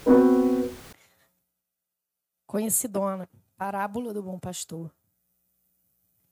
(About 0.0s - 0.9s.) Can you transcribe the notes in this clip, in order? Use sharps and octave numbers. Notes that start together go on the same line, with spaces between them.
B3 C4 F#4 B4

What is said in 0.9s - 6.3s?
Conhecidona, parábola do Bom Pastor.